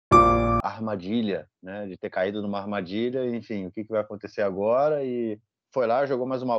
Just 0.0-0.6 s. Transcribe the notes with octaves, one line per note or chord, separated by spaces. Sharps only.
A#1 A#2 D6